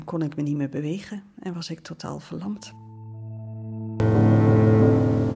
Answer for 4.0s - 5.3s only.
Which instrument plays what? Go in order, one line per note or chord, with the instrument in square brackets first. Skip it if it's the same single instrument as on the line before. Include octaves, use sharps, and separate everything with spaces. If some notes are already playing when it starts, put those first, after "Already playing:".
Already playing: [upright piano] F1 [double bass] A2
[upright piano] F2 D3
F1
F2 D3